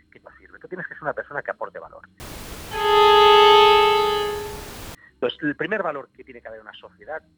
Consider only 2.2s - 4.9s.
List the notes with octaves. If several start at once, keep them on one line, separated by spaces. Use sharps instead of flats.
G#4 A4